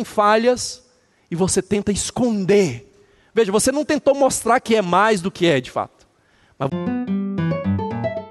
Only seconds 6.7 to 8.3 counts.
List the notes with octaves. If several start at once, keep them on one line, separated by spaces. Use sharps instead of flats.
F3
B3
G3
E3
C#5
G2
A4
A#2
E5
A4